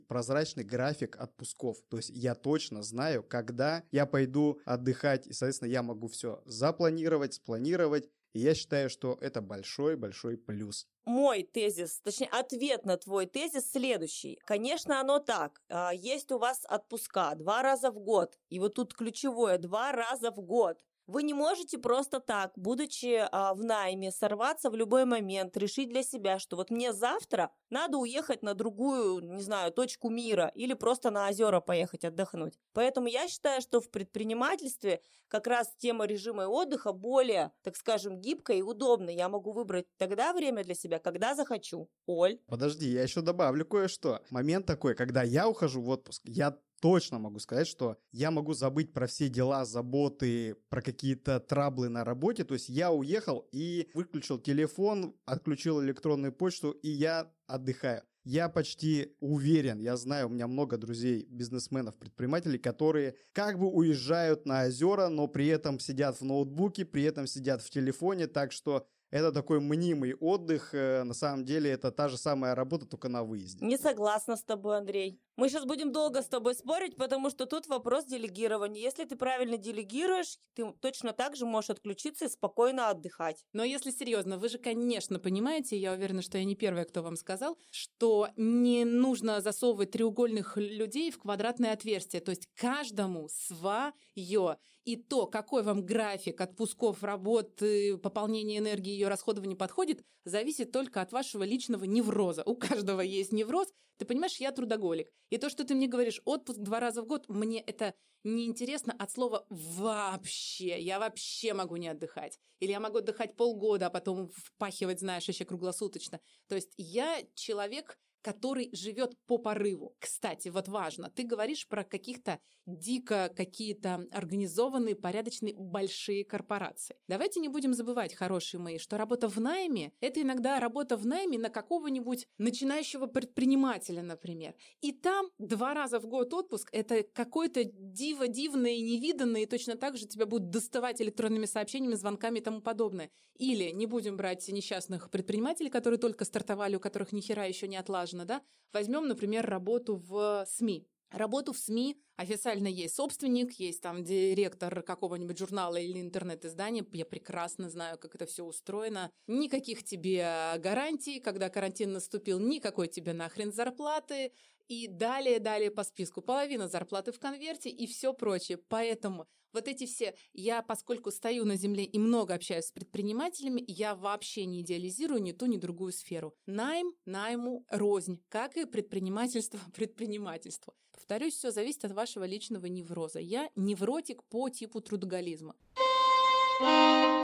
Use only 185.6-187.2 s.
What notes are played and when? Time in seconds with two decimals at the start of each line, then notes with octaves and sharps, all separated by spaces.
185.78 C5
186.61 C4 D#4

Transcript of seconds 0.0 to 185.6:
прозрачный график отпусков. То есть я точно знаю, когда я пойду отдыхать, и, соответственно, я могу все запланировать, спланировать, и я считаю, что это большой-большой плюс. Мой тезис, точнее, ответ на твой тезис следующий. Конечно, оно так. А, есть у вас отпуска два раза в год. И вот тут ключевое, два раза в год. Вы не можете просто так, будучи а, в найме, сорваться в любой момент, решить для себя, что вот мне завтра надо уехать на другую, не знаю, точку мира или просто на озера поехать отдохнуть. Поэтому я считаю, что в предпринимательстве как раз тема режима отдыха более, так скажем, гибкая и удобная. Я могу выбрать тогда время для себя, когда захочу. Оль. Подожди, я еще добавлю кое-что. Момент такой, когда я ухожу в отпуск, я точно могу сказать, что я могу забыть про все дела, заботы, про какие-то траблы на работе. То есть я уехал и выключил телефон, отключил электронную почту, и я отдыхаю. Я почти уверен, я знаю, у меня много друзей, бизнесменов, предпринимателей, которые как бы уезжают на озера, но при этом сидят в ноутбуке, при этом сидят в телефоне, так что это такой мнимый отдых. Э, на самом деле это та же самая работа, только на выезде. Не согласна с тобой, Андрей. Мы сейчас будем долго с тобой спорить, потому что тут вопрос делегирования. Если ты правильно делегируешь, ты точно так же можешь отключиться и спокойно отдыхать. Но если серьезно, вы же, конечно, понимаете, я уверена, что я не первая, кто вам сказал, что не нужно засовывать треугольных людей в квадратное отверстие. То есть каждому свое. И то, какой вам график отпусков, работы, пополнения энергии, ее расходования подходит, зависит только от вашего личного невроза. У каждого есть невроз. Ты понимаешь, я трудоголик. И то, что ты мне говоришь, отпуск два раза в год, мне это неинтересно от слова «вообще». Я вообще могу не отдыхать. Или я могу отдыхать полгода, а потом впахивать, знаешь, еще круглосуточно. То есть я человек, который живет по порыву. Кстати, вот важно, ты говоришь про каких-то дико какие-то организованные, порядочные, большие корпорации. Давайте не будем забывать, хорошие мои, что работа в найме– это иногда работа в найме на какого-нибудь начинающего предпринимателя, например. И там два раза в год отпуск– это какое-то диво дивное и невиданное, и точно так же тебя будут доставать электронными сообщениями, звонками и тому подобное. Или не будем брать несчастных предпринимателей, которые только стартовали, у которых ни хера еще не отлажено, важно, да? Возьмем, например, работу в СМИ. Работу в СМИ официально есть собственник, есть там директор какого-нибудь журнала или интернет-издания. Я прекрасно знаю, как это все устроено. Никаких тебе гарантий, когда карантин наступил, никакой тебе нахрен зарплаты. И далее, далее по списку. Половина зарплаты в конверте и все прочее. Поэтому вот эти все, я, поскольку стою на земле и много общаюсь с предпринимателями, я вообще не идеализирую ни ту, ни другую сферу. Найм, найму, рознь, как и предпринимательство, предпринимательство. Повторюсь, все зависит от вашего личного невроза. Я невротик по типу трудоголизма.